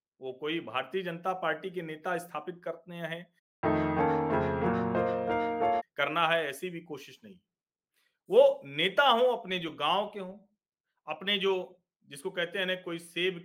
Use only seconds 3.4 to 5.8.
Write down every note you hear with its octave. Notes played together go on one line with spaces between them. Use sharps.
F2 D#3 A3 D#4
D#3 A#3 C#4 A4
F2 C#3 A3 C4
A#2 F#3 A#3
A#3 F4 C5 D#5
A#3 D#4 A#4 F5
A#3 F4 A4 C#5 F5